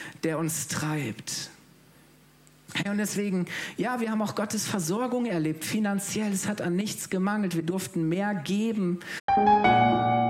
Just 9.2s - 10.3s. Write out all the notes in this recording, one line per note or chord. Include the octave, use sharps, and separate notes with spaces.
G5
G#3
G#5
A#2 F#5
A#2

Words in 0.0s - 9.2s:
der uns treibt. Hey, und deswegen, ja, wir haben auch Gottes Versorgung erlebt, finanziell. Es hat an nichts gemangelt. Wir durften mehr geben,